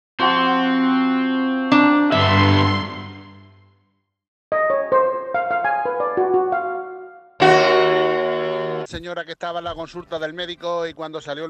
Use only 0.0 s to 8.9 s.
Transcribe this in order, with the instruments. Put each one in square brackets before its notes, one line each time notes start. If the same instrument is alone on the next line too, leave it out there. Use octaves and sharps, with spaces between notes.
[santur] F3 F#4 C6 [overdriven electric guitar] C4
[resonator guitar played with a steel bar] D4 [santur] A#5
[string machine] G2 C6 [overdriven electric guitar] D3 B3 [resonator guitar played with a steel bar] E5
[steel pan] D#5
C#5
C5
F5
F5
G#5
B4
D5
F#4
F#4
F5
[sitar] D#2 F#4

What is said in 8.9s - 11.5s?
señora que estaba en la consulta del médico y cuando salió el